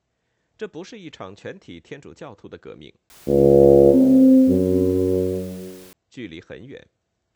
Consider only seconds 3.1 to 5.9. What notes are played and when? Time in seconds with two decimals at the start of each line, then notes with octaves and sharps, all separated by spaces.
3.27 C#2
3.94 C4
4.49 F#2